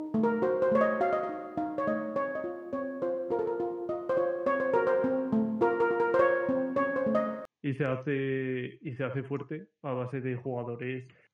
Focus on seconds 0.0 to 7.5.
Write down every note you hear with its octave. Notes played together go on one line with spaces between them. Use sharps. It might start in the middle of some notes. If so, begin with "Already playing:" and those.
Already playing: D#4
A3
A#4
F#4 C5
C5
A3 C#5
D#5
F#4 F5
D#5
F5
D#4
D#4 F5
C#5
A3 D#5
C4 C#5
D#5
F4
C4 C#5
F4 C5
F4 A#4
A4
A#4
F4
F4 D#5
C5
F4 C#5
C4 C#5
C5
F#4 A#4
C5
C4
A3
F4 A#4
A#4
F4
A#4
C5
F4 C#5
C4
C#4 C#5
C5
A3
D#5